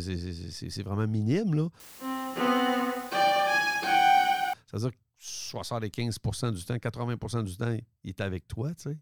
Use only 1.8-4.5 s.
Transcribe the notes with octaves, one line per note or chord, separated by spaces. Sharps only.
C4
B3 C4
D5 G5
G#5
F#5 G5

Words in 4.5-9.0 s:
C'est-à-dire que 75% du temps, 80% du temps, il est avec toi, tu sais.